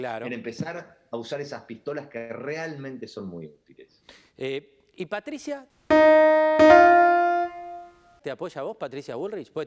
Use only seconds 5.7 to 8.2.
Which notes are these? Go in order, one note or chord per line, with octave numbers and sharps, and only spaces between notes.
D#4
D#4
F4